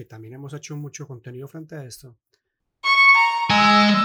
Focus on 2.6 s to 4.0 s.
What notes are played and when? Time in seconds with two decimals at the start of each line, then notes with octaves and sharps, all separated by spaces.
2.84 C#6
3.15 A#5
3.50 G#3 G#5 E6